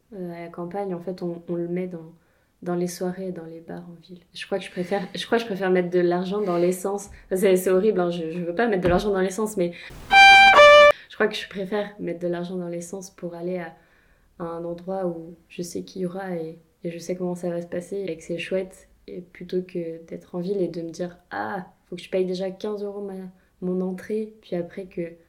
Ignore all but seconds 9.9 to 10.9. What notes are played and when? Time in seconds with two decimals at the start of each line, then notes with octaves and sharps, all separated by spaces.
10.12 G5
10.55 D5